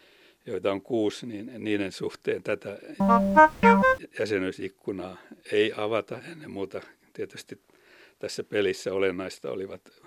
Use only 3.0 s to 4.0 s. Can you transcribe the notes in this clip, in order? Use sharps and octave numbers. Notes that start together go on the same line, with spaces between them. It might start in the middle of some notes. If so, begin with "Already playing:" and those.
Already playing: G3
A#3
D#4
G3 A#4
C5